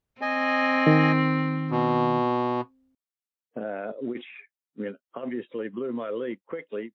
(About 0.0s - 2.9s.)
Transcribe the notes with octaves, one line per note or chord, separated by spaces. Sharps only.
C4 D#5 G#5
D#3
B2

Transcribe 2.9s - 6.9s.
uh, which I mean, obviously blew my lead quickly.